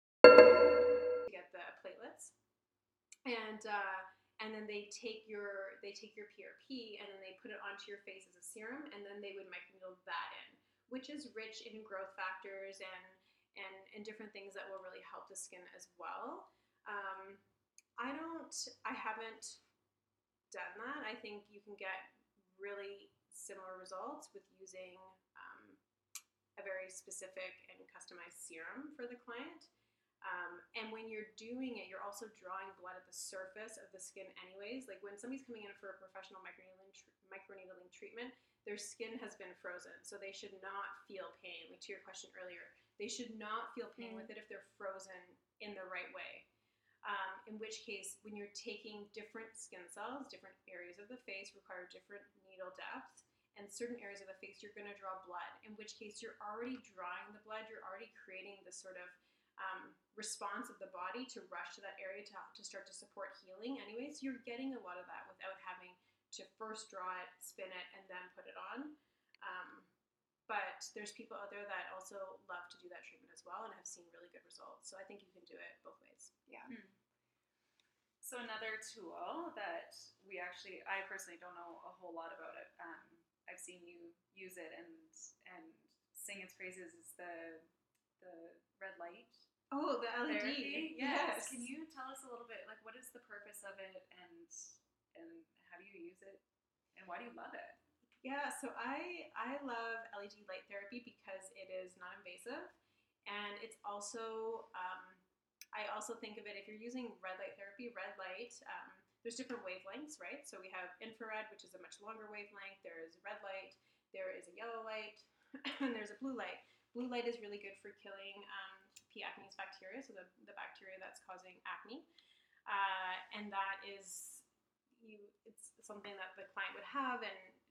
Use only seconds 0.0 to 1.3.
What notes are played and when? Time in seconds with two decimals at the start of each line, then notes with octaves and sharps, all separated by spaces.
0.24 B4
0.38 B4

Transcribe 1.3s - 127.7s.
get the platelets, and uh, and then they take your they take your PRP, and then they put it onto your face as a serum, and then they would microneedle that in, which is rich in growth factors and and and different things that will really help the skin as well. Um, I don't. I haven't done that. I think you can get really similar results with using um, a very specific and customized serum for the client. Um, and when you're doing it, you're also drawing blood at the surface of the skin, anyways. Like when somebody's coming in for a professional microneedling, tr- microneedling treatment, their skin has been frozen, so they should not feel pain. Like to your question earlier, they should not feel pain Mm. with it if they're frozen in the right way. Um, in which case, when you're taking different skin cells, different areas of the face require different needle depths, and certain areas of the face you're going to draw blood. In which case, you're already drawing the blood, you're already creating this sort of um, response of the body to rush to that area to, to start to support healing. Anyways, you're getting a lot of that without having to first draw it, spin it, and then put it on. Um, but there's people out there that also love to do that treatment as well and have seen really good results. So I think you can do it both ways. Yeah. So another tool that we actually, I personally don't know a whole lot about it. Um, I've seen you use it and and sing its praises is the the red light Oh, the LED. therapy. Yes. Can you tell us a little bit like what is the purpose of it and and how do you use it and why do you love it? Yeah, so I I love LED light therapy because it is non-invasive, and it's also um, I also think of it if you're using red light therapy. Red light, um, there's different wavelengths, right? So we have infrared, which is a much longer wavelength. There is red light. There is a yellow light, and there's a blue light. Blue light is really good for killing um, P. acnes bacteria, so the, the bacteria that's causing acne, uh, and that is you. It's something that the client would have, and